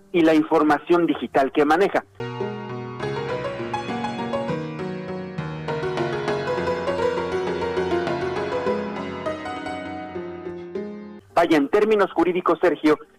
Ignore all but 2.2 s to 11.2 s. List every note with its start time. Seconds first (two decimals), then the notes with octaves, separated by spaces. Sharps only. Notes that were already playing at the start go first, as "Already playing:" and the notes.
Already playing: B2 A#4
2.40 G#3
2.69 B2
3.00 C#2 G#4
3.16 A#4
3.29 B1 B4
3.44 C#5
3.59 A#2
3.74 G#5
3.88 A#3 F#5
4.04 G#5
4.18 A#3 A#5
4.33 C#5
4.48 D#3 B4
4.79 F#3
5.08 F#3
5.38 D#2
5.68 F#1 A#4
5.83 F#4
5.97 F#1 F4
6.13 G#4
6.28 F#1 G#4
6.47 B4
6.57 F2
6.67 B4
6.87 F2 C#5
6.98 A#4
7.02 B4
7.17 F2 A#4
7.32 F#4
7.47 F2 G#4
7.61 A#4
7.77 F2 F#4
7.91 F4
8.07 F#1 F4
8.21 F#4
8.36 F#2 G#4
8.52 B4
8.66 G#3 B4
8.96 F#2
9.26 D#4 D#5
9.45 F#5
9.56 D#4
9.66 F#5
9.85 D#4
10.15 F3
10.45 F3
10.75 G#3